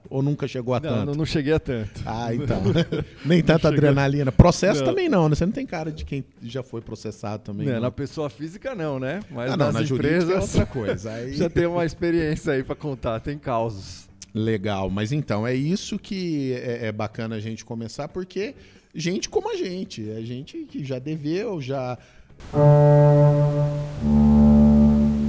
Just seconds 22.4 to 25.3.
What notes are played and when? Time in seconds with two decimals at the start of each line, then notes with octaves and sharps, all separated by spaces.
22.54 D3
23.98 D2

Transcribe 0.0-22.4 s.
Ou nunca chegou a não, tanto? Não, não cheguei a tanto. Ah, então. Nem tanta adrenalina. Processo não. também não, né? Você não tem cara de quem já foi processado também. Não, não. Na pessoa física não, né? Mas ah, não, nas empresas é outra coisa. Aí... já tem uma experiência aí para contar, tem causos. Legal, mas então é isso que é, é bacana a gente começar, porque gente como a gente, é gente que já deveu, já